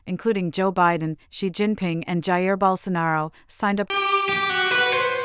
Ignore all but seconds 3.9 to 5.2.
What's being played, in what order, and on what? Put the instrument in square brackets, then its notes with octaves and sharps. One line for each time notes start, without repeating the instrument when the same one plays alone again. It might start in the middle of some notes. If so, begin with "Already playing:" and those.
Already playing: [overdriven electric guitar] G4
G4
F#4
B4
C5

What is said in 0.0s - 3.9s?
including Joe Biden, Xi Jinping, and Jair Bolsonaro, signed up